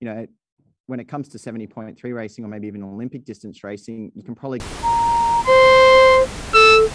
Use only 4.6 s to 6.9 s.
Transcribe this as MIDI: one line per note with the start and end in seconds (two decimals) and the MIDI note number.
4.83 5.41 82
5.47 6.23 72
5.47 6.20 84
6.54 6.84 69
6.54 6.79 88